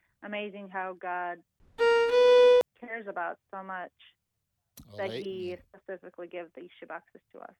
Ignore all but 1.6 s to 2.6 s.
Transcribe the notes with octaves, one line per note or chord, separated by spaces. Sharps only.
A#4
B4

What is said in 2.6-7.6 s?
cares about so much well, that amen. He specifically gives these shoeboxes to us.